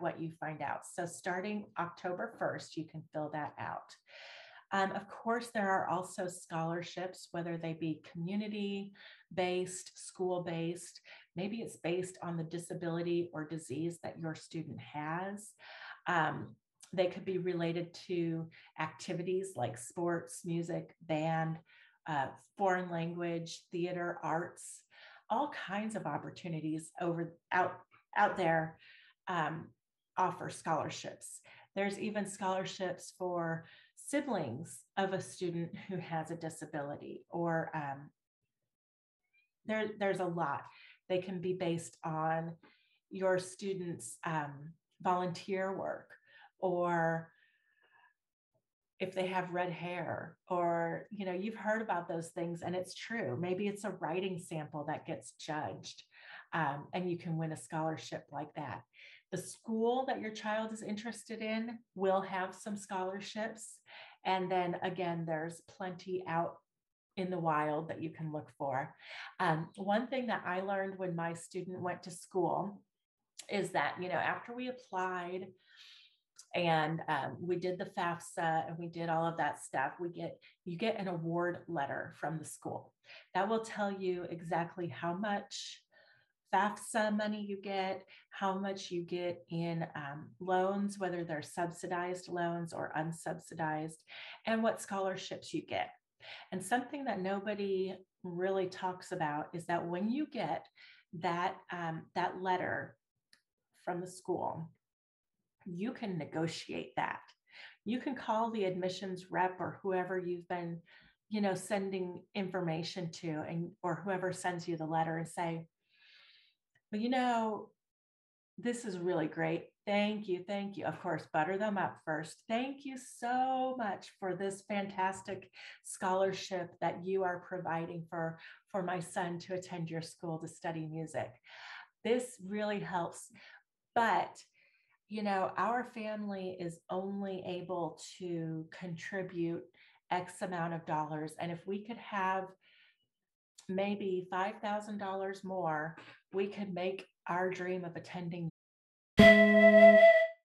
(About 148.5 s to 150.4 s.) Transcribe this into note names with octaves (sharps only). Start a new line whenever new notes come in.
G#3 E5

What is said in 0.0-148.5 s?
what you find out. So starting October 1st, you can fill that out. Um, of course, there are also scholarships, whether they be community based, school based, maybe it's based on the disability or disease that your student has. Um, they could be related to activities like sports, music, band, uh, foreign language, theater, arts, all kinds of opportunities over out out there um, offer scholarships. There's even scholarships for siblings of a student who has a disability, or um, there, there's a lot. They can be based on your students' um, volunteer work or if they have red hair or you know you've heard about those things and it's true. Maybe it's a writing sample that gets judged um, and you can win a scholarship like that. The school that your child is interested in will have some scholarships. And then again there's plenty out in the wild that you can look for. Um, one thing that i learned when my student went to school is that you know after we applied and um, we did the FAFSA and we did all of that stuff. We get you get an award letter from the school that will tell you exactly how much FAFSA money you get, how much you get in um, loans, whether they're subsidized loans or unsubsidized, and what scholarships you get. And something that nobody really talks about is that when you get that um, that letter from the school, you can negotiate that. You can call the admissions rep or whoever you've been, you know, sending information to and or whoever sends you the letter and say, well, you know, this is really great. Thank you. Thank you. Of course, butter them up first. Thank you so much for this fantastic scholarship that you are providing for, for my son to attend your school to study music. This really helps. But, you know, our family is only able to contribute X amount of dollars. And if we could have maybe $5,000 more, we could make our dream of attending